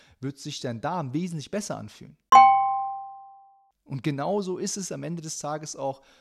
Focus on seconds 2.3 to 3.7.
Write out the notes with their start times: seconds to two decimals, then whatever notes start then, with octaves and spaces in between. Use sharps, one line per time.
2.32 G5 C6